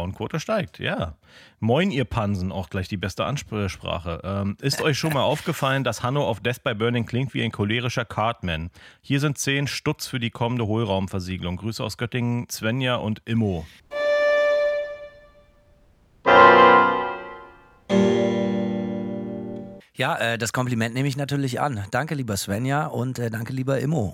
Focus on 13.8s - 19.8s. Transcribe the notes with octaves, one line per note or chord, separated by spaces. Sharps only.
D5
F#2 B2 F4 G4 C5 B5
G2 A#2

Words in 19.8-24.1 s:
Ja, äh, das Kompliment nehme ich natürlich an. Danke, lieber Svenja und äh, danke, lieber Immo.